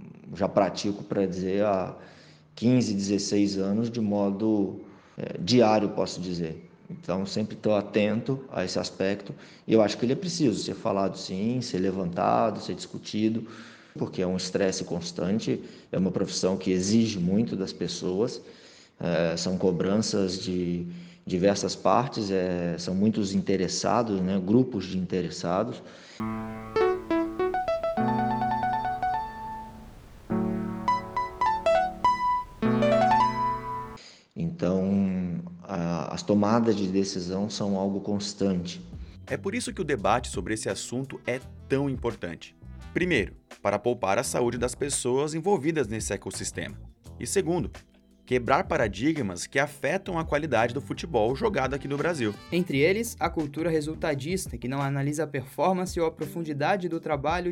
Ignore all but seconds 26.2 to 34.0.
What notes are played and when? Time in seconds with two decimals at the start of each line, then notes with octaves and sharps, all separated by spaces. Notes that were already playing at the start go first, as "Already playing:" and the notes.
Already playing: A2 A3
26.76 A4
26.81 F#4
27.10 E4
27.39 F#4
27.54 F#5
27.68 E5
27.83 E5
27.97 B2 A3 F#5
28.08 A5
28.18 F#5
28.31 A5
28.41 F#5
28.51 A5
28.63 F#5
28.73 A5
28.85 F#5
29.03 F#5
29.14 A5
30.30 A2 F#3 A3
30.88 B5
31.17 B5
31.41 B5
31.46 A5
31.66 E5
31.75 F#5
32.04 B5
32.62 B2 A3
32.82 D5
32.92 E5
33.01 F#5
33.11 A5
33.20 B5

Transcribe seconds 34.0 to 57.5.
Então, a, as tomadas de decisão são algo constante. É por isso que o debate sobre esse assunto é tão importante. Primeiro, para poupar a saúde das pessoas envolvidas nesse ecossistema. E segundo, quebrar paradigmas que afetam a qualidade do futebol jogado aqui no Brasil. Entre eles, a cultura resultadista, que não analisa a performance ou a profundidade do trabalho